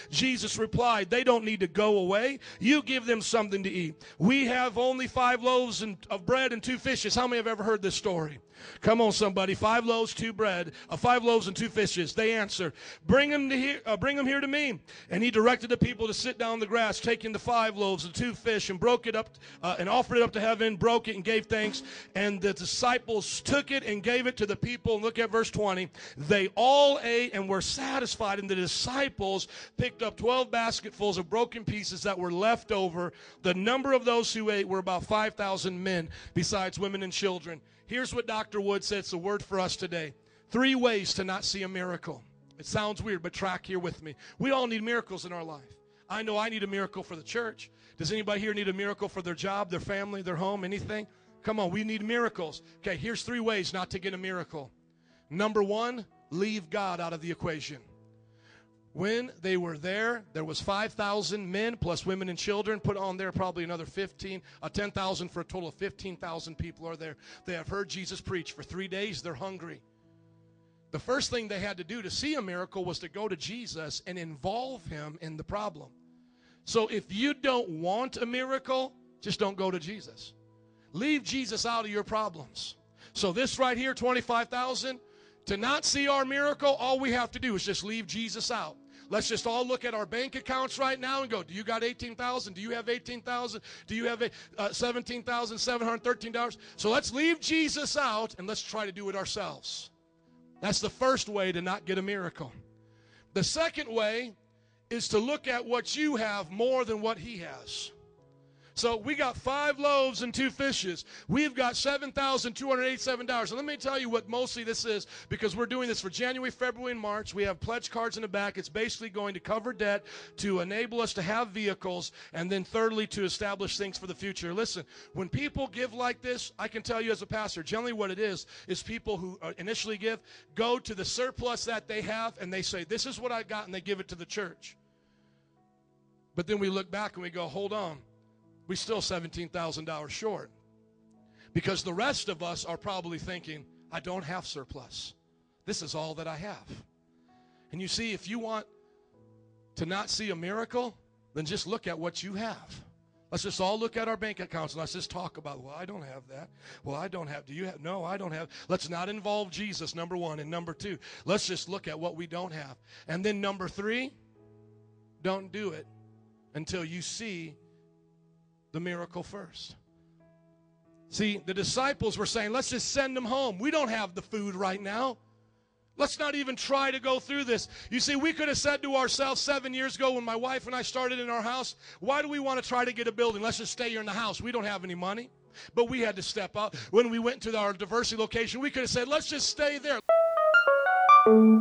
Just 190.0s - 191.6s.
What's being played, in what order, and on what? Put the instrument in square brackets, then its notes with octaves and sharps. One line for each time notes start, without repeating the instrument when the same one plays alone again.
[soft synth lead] E5
D#5
F6
C#5
F#5
D6
A3